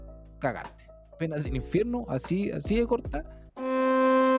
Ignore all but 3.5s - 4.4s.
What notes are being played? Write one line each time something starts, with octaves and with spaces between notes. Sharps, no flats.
C4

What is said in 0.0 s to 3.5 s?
cagaste. Penas del infierno, así, así de corta,